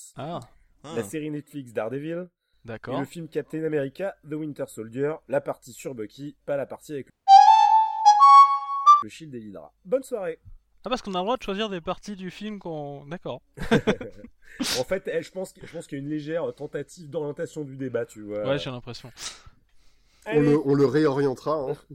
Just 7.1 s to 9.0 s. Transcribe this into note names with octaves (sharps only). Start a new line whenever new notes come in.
G5
G#5
A5
G#5
C#6
D6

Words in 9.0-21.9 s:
le shield et l'Hydra. Bonne soirée Ah parce qu'on a le droit de choisir des parties du film qu'on. D'accord. En fait, je pense, que- je pense qu'il y a une légère tentative d'orientation du débat, tu vois. Ouais, j'ai l'impression. On le, on le réorientera. Hein.